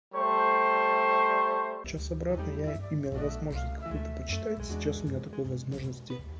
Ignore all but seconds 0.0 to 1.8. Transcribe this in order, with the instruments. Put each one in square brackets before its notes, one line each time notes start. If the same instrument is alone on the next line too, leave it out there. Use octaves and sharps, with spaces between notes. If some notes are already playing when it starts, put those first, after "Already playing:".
[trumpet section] G3 A3 A4 C5 C#6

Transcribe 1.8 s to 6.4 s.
час обратно, я имел возможность какую-то почитать, сейчас у меня такой возможности